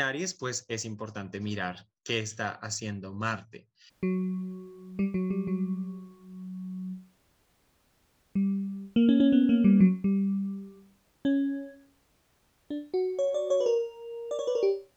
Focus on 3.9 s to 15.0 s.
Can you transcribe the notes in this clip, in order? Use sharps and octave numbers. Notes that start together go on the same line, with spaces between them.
F#3
G3
F#3
G3
F#3
G3
A#3
C#4
C#4
B3
A#3
G3
F#3
G3
C#4
D4
F#4
C#5
D5
C#5
B4
A#4
D5
C#5
B4
A#4
G4